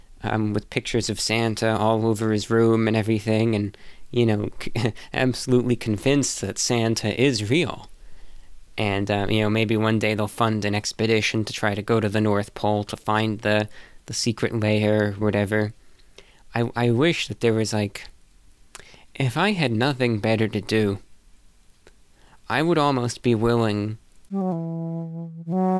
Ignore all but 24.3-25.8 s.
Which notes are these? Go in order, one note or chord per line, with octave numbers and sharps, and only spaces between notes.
G3
F#3
E3
E3
F#3